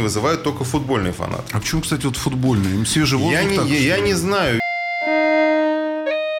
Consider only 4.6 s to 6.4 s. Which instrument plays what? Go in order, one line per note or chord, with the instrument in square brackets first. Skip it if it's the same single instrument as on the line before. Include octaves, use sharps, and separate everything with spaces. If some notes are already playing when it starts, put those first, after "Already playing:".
Already playing: [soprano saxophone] F5
[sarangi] D#4
[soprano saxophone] C#5
D#5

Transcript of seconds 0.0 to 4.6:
вызывают только футбольные фанаты. А почему, кстати, вот футбольные? Им свежий воздух Я не, так, я, что я не знаю,